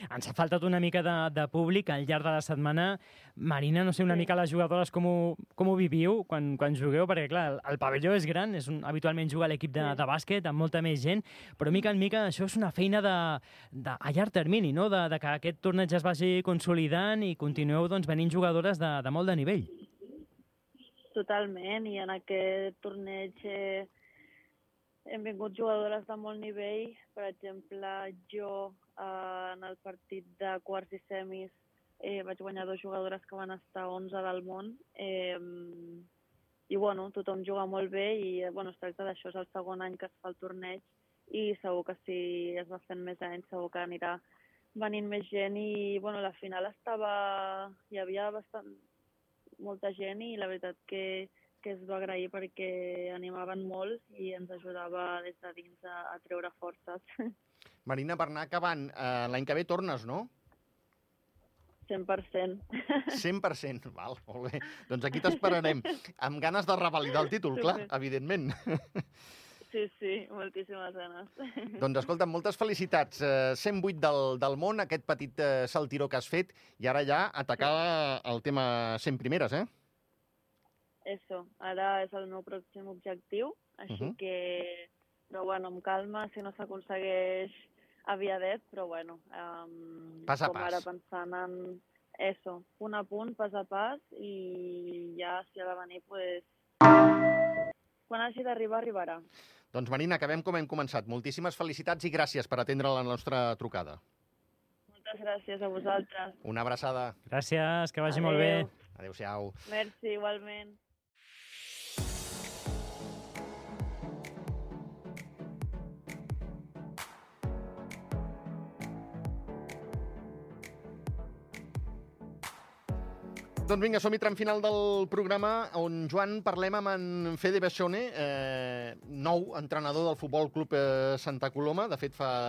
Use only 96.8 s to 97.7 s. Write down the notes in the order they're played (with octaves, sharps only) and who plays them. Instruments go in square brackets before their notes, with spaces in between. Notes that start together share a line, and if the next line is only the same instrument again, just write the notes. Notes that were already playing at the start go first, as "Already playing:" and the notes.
[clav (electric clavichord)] C3 G3 [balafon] D#4 [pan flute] E5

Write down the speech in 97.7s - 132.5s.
quan hagi d'arribar, arribarà. Doncs Marina, acabem com hem començat. Moltíssimes felicitats i gràcies per atendre la nostra trucada. Moltes gràcies a vosaltres. Una abraçada. Gràcies, que vagi molt bé. Adéu. Adéu-siau. Merci, igualment. Doncs vinga, som-hi tram final del programa on, Joan, parlem amb en Fede Bessone, eh, nou entrenador del Futbol Club eh, Santa Coloma, de fet fa